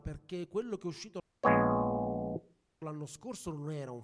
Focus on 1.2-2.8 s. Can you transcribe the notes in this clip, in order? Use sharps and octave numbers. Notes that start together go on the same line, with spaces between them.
A#1 G#3 B3 C#5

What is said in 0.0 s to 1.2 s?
perché quello che è uscito